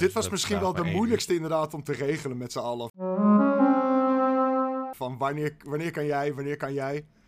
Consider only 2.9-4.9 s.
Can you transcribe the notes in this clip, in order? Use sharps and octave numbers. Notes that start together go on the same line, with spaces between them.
F#3
G#3
C#4
C4